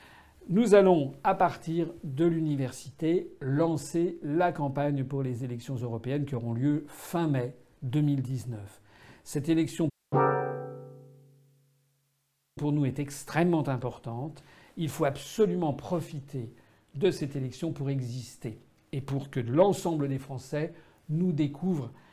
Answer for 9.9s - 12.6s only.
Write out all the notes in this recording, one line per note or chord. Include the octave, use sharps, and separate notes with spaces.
C#3 E3 B3 G4 A4 A#4